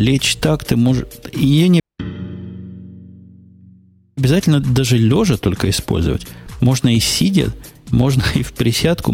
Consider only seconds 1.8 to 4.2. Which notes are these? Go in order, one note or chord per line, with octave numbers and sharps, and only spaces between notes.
F#2 A#2 D3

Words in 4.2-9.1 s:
обязательно даже лежа только использовать. Можно и сидя, можно и в присядку,